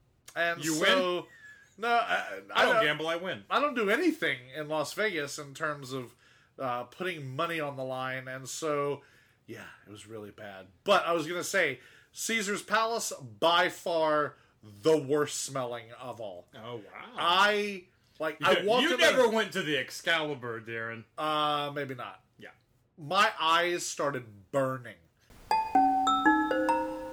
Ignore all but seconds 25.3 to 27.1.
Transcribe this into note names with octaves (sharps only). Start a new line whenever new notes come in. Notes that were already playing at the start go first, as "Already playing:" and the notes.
A5
C#4
E6
D#4
C5
A#5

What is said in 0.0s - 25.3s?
and You so, No, I, I don't gamble. I win. I don't do anything in Las Vegas in terms of uh, putting money on the line, and so yeah, it was really bad. But I was gonna say, Caesar's Palace by far the worst smelling of all. Oh wow! I like. I you walked you never the- went to the Excalibur, Daryn. Uh, maybe not. Yeah. My eyes started burning.